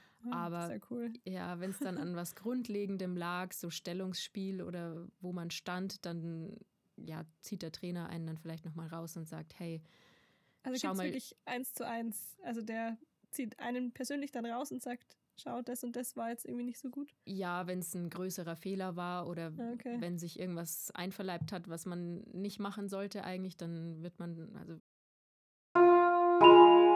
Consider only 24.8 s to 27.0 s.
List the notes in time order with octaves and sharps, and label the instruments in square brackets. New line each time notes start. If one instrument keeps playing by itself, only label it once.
[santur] F4
[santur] G#3 [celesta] F4 B5 F7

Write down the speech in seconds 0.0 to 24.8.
Ah, Aber cool. ja, wenn es dann an was Grundlegendem lag, so Stellungsspiel oder wo man stand, dann ja, zieht der Trainer einen dann vielleicht nochmal raus und sagt, hey, also schau mal. wirklich eins zu eins. Also der zieht einen persönlich dann raus und sagt, schau, das und das war jetzt irgendwie nicht so gut? Ja, wenn es ein größerer Fehler war oder ah, okay. wenn sich irgendwas einverleibt hat, was man nicht machen sollte eigentlich, dann wird man, also